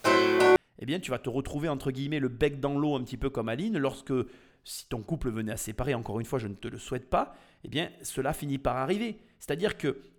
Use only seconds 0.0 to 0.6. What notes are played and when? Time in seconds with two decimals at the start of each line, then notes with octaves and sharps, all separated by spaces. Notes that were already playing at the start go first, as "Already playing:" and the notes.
0.04 A2 F#3 A3 C4 E4
0.40 D4 F#4